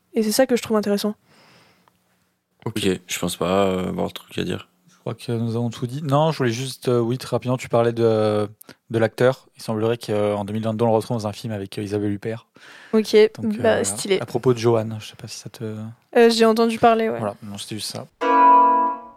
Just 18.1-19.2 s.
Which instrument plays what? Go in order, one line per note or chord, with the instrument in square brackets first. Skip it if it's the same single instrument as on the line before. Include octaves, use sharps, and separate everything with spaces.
[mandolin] A#3 C#4 E4 B4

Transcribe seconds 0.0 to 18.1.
Et c'est ça que je trouve intéressant. Ok, je pense pas avoir de truc à dire. Je crois que nous avons tout dit. Non, je voulais juste, euh, oui, très rapidement, tu parlais de, de l'acteur. Il semblerait qu'en 2022, on le retrouve dans un film avec euh, Isabelle Huppert. Ok, Donc, euh, bah, stylé. À propos de Johan, je sais pas si ça te. Euh, J'ai entendu parler, ouais. Voilà, non, c'était juste ça.